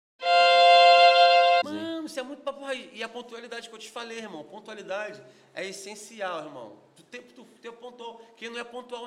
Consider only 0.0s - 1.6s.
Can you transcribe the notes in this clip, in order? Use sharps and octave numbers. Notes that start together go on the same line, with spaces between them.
C5 F5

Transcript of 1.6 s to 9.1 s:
Mano, isso é muito papo raiz. E a pontualidade que eu te falei, irmão. Pontualidade é essencial, irmão. Tu tem, tu tem pontual. Quem não é pontual